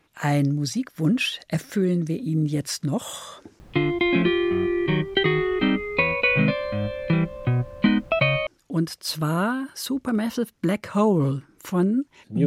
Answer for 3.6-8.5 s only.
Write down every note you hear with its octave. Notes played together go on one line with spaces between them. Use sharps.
D3 F4
F4
F3 A3 C#4
F4 G4
F#2
D#3 F#3
G4
D#3 F#4 G#4
G3 C4 D#4
E2 B4 C#5
B4 C#5
C3 D#3 G#3 C4
C5 D5
G#2
E3 G3
B2
G#3 B3 D#4
E5
C#3 C#5 D#5